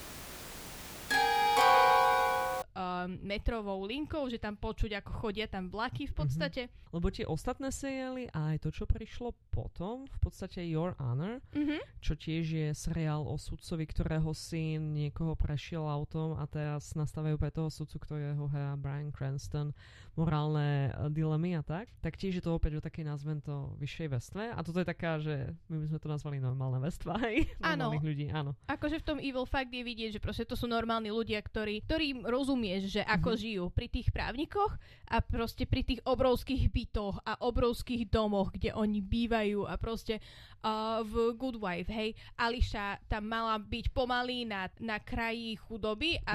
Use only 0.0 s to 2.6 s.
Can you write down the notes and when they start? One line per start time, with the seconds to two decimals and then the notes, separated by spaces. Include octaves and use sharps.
1.10 G#4 A#4 G5 G#5
1.57 B4 C5 F#5 G5 C#6 D#6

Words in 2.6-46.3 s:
um, metrovou linkou, že tam počuť, ako chodia tam vlaky v podstate. Lebo tie ostatné seriály a aj to, čo prišlo potom, v podstate Your Honor, Mhm. čo tiež je seriál o sudcovi, ktorého syn niekoho prešiel autom a teraz nastavujú pre toho sudcu, ktorého hrá Brian Cranston, morálne eh, dilemy a tak. Tak tiež je to opäť o takej, nazvem to, vyššej vrstve. A toto je taká, že my by sme to nazvali normálna vrstva, hej? Áno. Normálnych ľudí, áno. Akože v tom Evil fakt je vidieť, že proste to sú normálni ľudia, ktorí, ktorým rozumieš, že ako Mhm. žijú pri tých právnikoch a proste pri tých obrovských bytoch a obrovských domoch, kde oni bývajú a proste uh, v Good Wife, hej, Ališa tam mala byť pomaly na, na kraji chudoby a